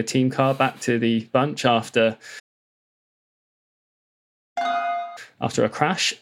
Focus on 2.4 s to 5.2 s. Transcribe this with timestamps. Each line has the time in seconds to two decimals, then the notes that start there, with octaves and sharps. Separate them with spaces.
4.57 F5
4.61 F#6
4.65 D#6